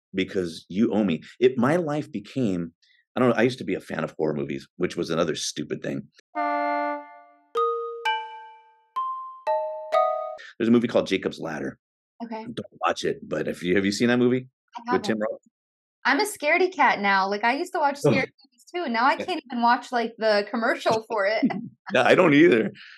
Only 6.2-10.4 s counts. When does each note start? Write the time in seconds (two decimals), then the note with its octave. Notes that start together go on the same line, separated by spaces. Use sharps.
6.36 D4 F5
7.55 A#4 D#6
8.05 A5 G6 D7 F#7
8.96 C6
9.47 D#5 A5
9.92 D#5 E5 F#5 D#6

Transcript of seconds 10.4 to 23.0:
There's a movie called jacob's ladder. Okay. Don't watch it but if you have you seen that movie with tim Roth? i'm a scaredy cat now. Like i used to watch scary movies too now i can't even watch like the commercial for it. Yeah i don't either.